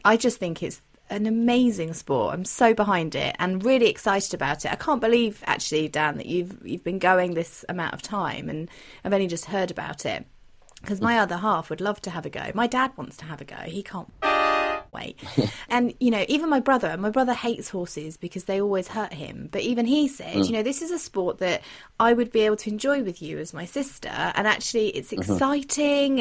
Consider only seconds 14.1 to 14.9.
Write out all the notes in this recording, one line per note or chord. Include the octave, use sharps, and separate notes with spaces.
D4 F4 G4 G#4 D#5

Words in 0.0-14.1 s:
I just think it's an amazing sport. I'm so behind it and really excited about it. I can't believe actually, Dan, that you've you've been going this amount of time, and I've only just heard about it. Because my other half would love to have a go. My dad wants to have a go. He can't